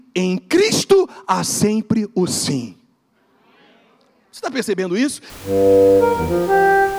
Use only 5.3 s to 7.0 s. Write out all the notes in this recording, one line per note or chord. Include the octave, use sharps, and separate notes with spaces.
G2
A#4
E2
F3
G4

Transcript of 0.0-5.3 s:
em Cristo há sempre o sim. Você está percebendo isso?